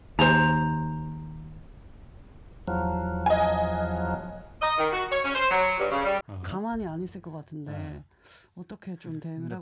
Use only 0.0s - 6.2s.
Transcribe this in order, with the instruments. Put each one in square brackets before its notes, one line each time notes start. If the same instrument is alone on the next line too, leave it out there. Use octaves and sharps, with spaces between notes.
[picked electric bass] D#2 [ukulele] C5 A#5
[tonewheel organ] E2 F3 F#3
[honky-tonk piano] D#5 G#5
[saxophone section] D#5
D#3
F#4
C#5
C#4
C5
F#3
G2
C#3
G3